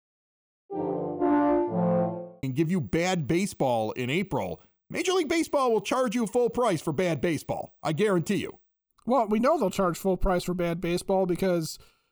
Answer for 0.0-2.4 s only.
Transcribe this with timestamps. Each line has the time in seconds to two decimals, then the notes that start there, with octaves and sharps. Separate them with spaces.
0.71 G2 D3 F3 D#4 G4
1.19 D4 F4
1.68 A2 F3